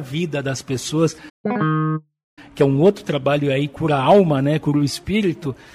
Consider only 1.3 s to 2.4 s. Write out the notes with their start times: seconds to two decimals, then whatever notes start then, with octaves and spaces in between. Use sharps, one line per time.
1.45 G#3
1.50 B3
1.55 G#3
1.61 D#3